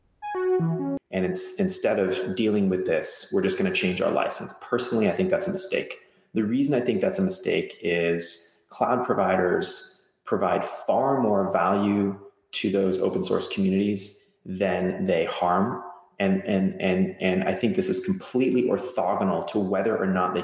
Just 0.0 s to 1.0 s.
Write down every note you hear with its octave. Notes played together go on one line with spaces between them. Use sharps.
G#5
F#4
E3
C#4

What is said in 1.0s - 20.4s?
And it's, instead of dealing with this, we're just going to change our license. Personally, I think that's a mistake. The reason I think that's a mistake is cloud providers provide far more value to those open source communities than they harm. And, and, and, and I think this is completely orthogonal to whether or not they